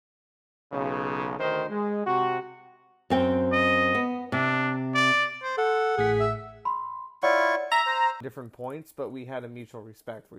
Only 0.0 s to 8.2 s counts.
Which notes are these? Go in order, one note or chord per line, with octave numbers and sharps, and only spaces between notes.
B1 C#3
D2 D#3 D#4 C5
G#3
C3 F#4
F#2 C4 G5
D#5
B3
C3 D4
D5
C5
A4 F#5
A1 A2 G#4 B6
E5
B5 C6
E4 F4 C#5 D5 F#5 C#6
E5 A#5 E6
C5